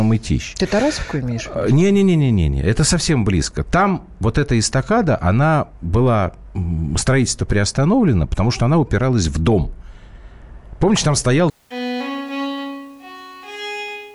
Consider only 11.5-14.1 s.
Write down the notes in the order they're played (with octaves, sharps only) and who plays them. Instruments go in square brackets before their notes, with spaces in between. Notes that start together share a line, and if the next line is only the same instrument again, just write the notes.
[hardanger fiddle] B3
C#4
C#4
F#4
G#4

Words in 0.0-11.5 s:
Мытищ. Ты Тарасовку имеешь? Не-не-не-не-не, это совсем близко. Там вот эта эстакада, она была, строительство приостановлено, потому что она упиралась в дом. Помнишь, там стоял